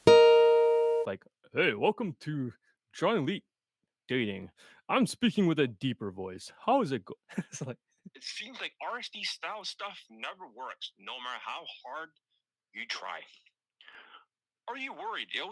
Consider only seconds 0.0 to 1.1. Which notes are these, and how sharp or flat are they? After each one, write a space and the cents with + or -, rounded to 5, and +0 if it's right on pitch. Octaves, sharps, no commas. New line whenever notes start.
A#4 +0 D#5 +0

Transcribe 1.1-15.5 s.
like, hey, welcome to John Elite Dating. I'm speaking with a deeper voice. How is it go? it's like, It seems like RSD style stuff never works, no matter how hard you try. Are you worried it'll